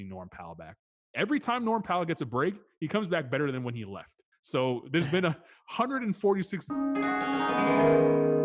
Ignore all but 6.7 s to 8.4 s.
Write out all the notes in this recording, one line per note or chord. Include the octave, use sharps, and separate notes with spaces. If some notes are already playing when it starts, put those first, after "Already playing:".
Already playing: C#4 D#4
G#4
F#4
C#4
C#4
D#4
B3
G#3
E3
D#3